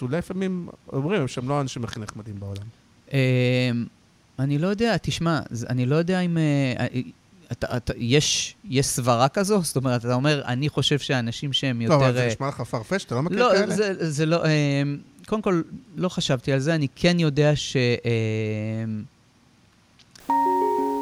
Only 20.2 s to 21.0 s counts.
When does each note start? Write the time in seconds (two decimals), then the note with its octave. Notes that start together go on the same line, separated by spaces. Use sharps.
20.29 C#4 A#5
20.46 F#4
20.62 G#4
20.78 C#4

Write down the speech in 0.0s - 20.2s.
אולי לפעמים אומרים שהם לא האנשים הכי נחמדים בעולם. אמ, אני לא יודע, תשמע, אני לא יודע אם... אה, אה, אתה, אתה, יש, יש סברה כזו? זאת אומרת, אתה אומר, אני חושב שאנשים שהם יותר... לא, אבל זה אה, נשמע לך פרפש, אתה לא מכיר לא, כאלה? זה, זה לא... אמ, קודם כל, לא חשבתי על זה, אני כן יודע ש... אמ,